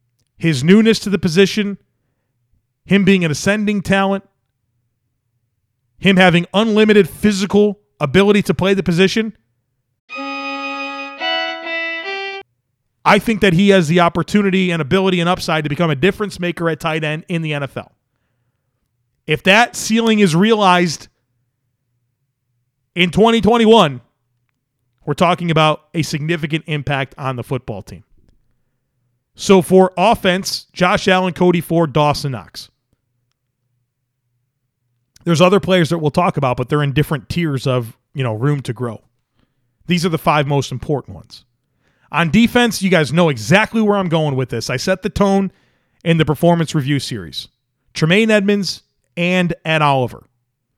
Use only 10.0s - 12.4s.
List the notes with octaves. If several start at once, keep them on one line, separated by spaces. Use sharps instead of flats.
C#4 D#6
E4 F#5
E4
G4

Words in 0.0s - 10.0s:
his newness to the position, him being an ascending talent, him having unlimited physical ability to play the position,